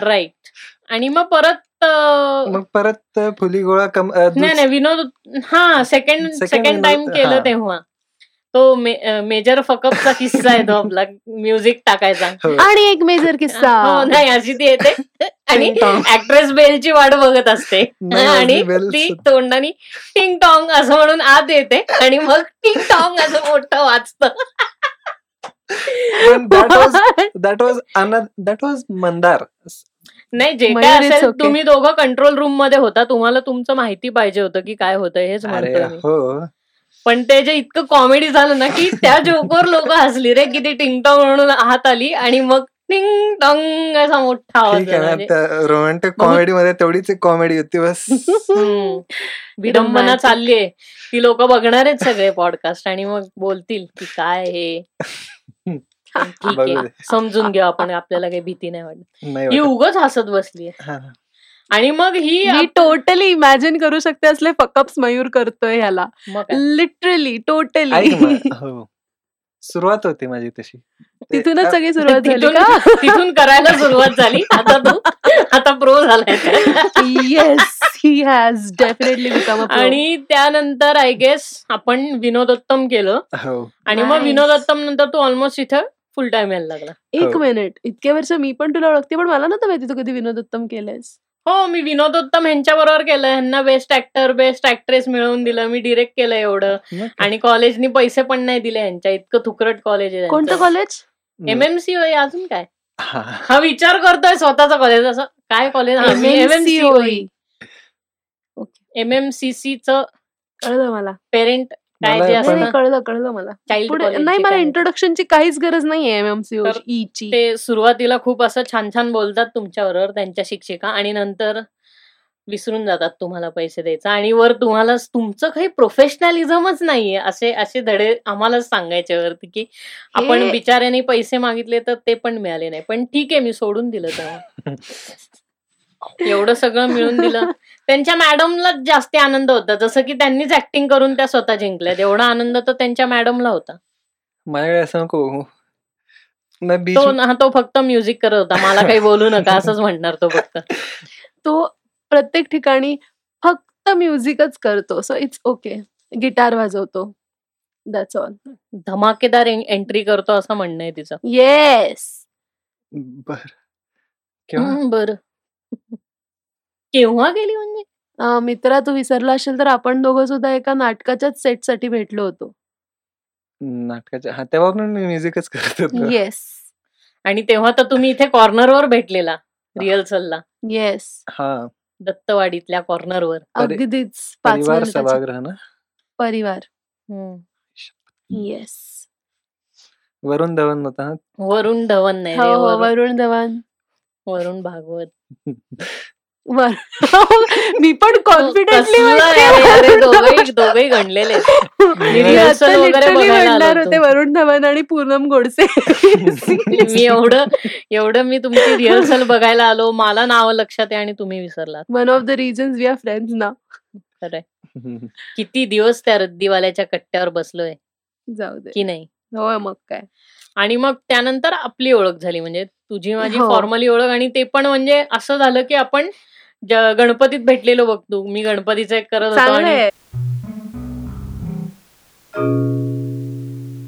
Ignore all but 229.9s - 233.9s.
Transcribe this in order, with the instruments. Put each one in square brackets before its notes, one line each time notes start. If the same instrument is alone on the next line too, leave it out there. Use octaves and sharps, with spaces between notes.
[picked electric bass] B2
G#3 A3
C2 B3
G1 C2
E3 G3
[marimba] B2 C#4 F4 G#4 D#5 F6